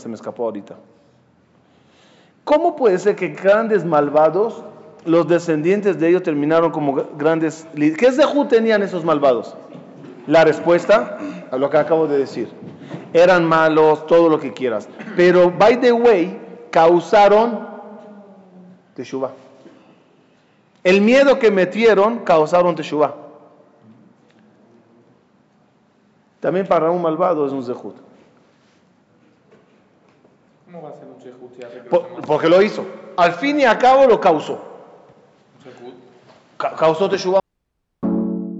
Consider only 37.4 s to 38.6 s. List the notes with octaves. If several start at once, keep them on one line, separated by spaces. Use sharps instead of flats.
F#3 A3 C#4 E4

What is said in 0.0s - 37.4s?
se me escapó ahorita. ¿Cómo puede ser que grandes malvados, los descendientes de ellos terminaron como grandes líderes? ¿Qué zehut tenían esos malvados? La respuesta a lo que acabo de decir. eran malos, todo lo que quieras. Pero, by the way, causaron teshuva. El miedo que metieron causaron teshuva. También para un malvado es un zehut. ¿Cómo va a ser un shehut si hace que Por- porque lo hizo. Al fin y al cabo lo causó. Ca- ¿Causó teshuva